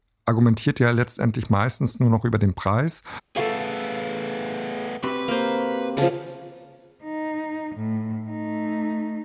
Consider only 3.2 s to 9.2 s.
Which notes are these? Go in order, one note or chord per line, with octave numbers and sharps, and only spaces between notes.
A3 B3 G#4 A4 F5 D6
C4 F#4 G4 B4
A#3 C5
C#3 E3 F3 A4
D#4
A2
A3 D#4